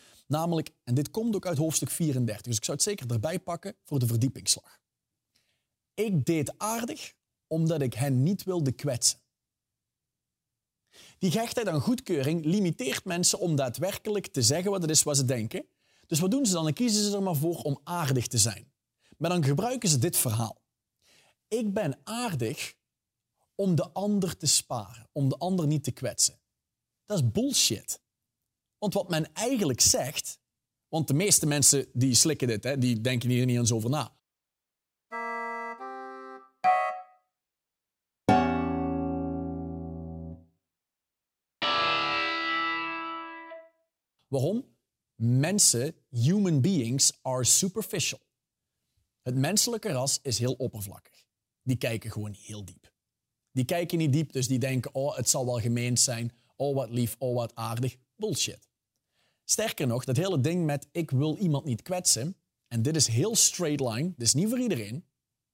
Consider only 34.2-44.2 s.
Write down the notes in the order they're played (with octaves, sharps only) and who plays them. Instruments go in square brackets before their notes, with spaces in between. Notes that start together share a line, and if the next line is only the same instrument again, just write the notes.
[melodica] A#3 E5
C4 G4
[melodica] C#5 D#5 E5 [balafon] F#5
[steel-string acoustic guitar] E2 C#4 G4 C#5 F#5 A5
[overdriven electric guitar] E4 D5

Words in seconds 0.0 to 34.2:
Namelijk, en dit komt ook uit hoofdstuk 34, dus ik zou het zeker erbij pakken voor de verdiepingsslag. Ik deed aardig omdat ik hen niet wilde kwetsen. Die gehechtheid aan goedkeuring limiteert mensen om daadwerkelijk te zeggen wat het is wat ze denken. Dus wat doen ze dan? Dan kiezen ze er maar voor om aardig te zijn. Maar dan gebruiken ze dit verhaal. Ik ben aardig om de ander te sparen, om de ander niet te kwetsen. Dat is bullshit. Want wat men eigenlijk zegt, want de meeste mensen die slikken dit, hè, die denken hier niet eens over na.